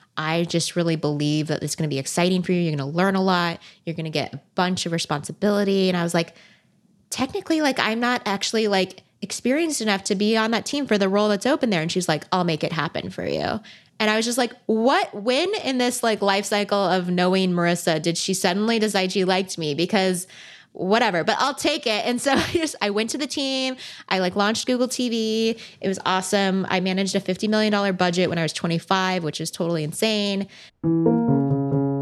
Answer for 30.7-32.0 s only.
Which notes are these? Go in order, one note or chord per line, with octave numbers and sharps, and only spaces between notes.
E3
A#3
C#3
C#3
C#3